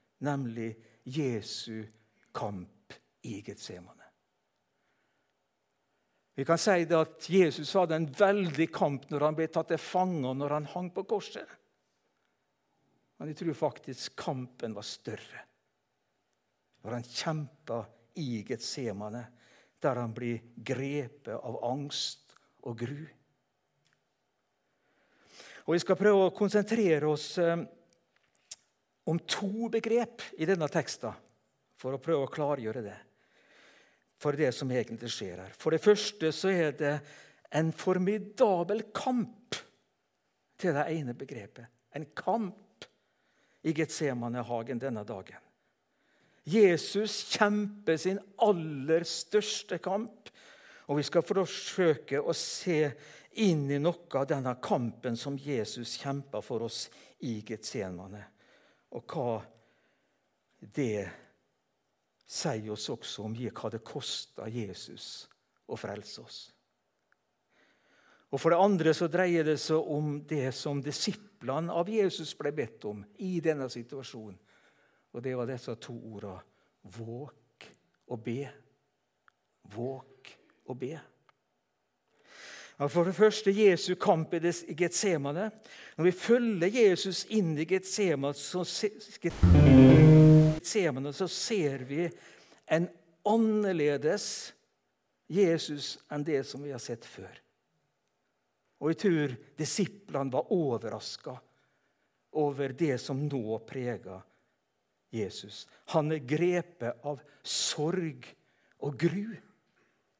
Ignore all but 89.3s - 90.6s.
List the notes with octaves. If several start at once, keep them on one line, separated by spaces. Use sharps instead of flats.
F2
D3
C3
C3
D#3